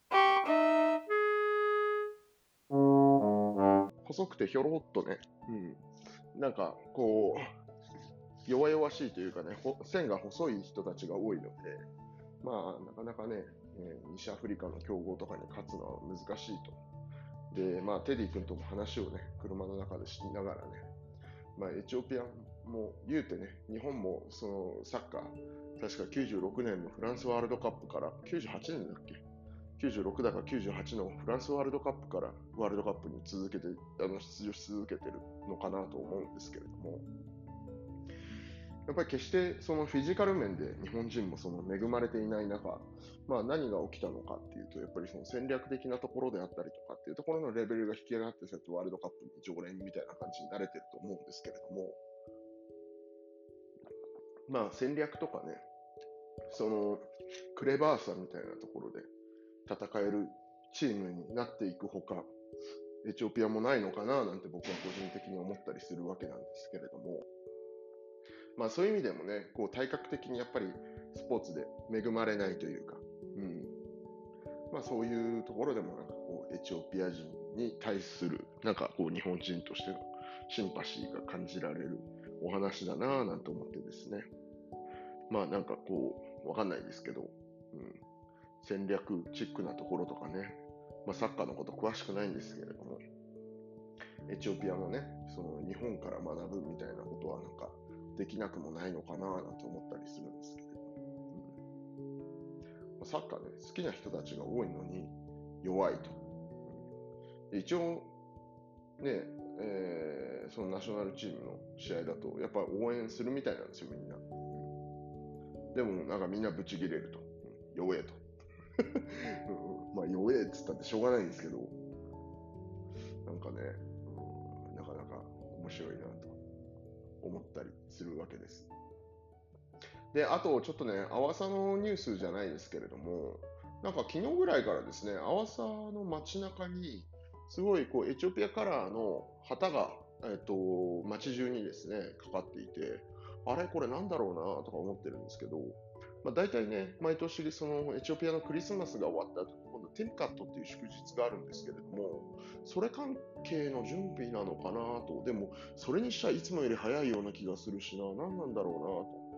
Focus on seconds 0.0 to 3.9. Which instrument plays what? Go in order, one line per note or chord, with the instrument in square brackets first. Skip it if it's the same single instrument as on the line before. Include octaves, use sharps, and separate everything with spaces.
[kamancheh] G4 C#6
D#4 E5
[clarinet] G#4
[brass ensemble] C#3
G#2
G2